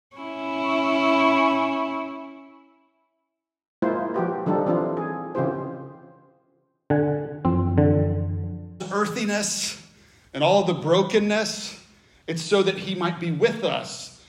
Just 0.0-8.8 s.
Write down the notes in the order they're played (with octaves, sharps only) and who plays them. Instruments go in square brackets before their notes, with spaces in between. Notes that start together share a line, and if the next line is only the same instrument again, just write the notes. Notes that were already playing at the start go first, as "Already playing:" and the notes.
[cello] C#4 E4
[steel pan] G#3 A#3 E4 F4 C5
F3 F#4 G4 B4
D#3 F3 G3 D4 D#4 A4
E3 F3 C4 D4 E4 F4
G#4
C#3 E3 C4 F4 G4 C5
[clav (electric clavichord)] D3 F#5 G#5
[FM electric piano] F#2 E3 F3 [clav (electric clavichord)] C4
[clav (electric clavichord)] D3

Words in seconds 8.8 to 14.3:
its earthiness and all the brokenness, it's so that he might be with us,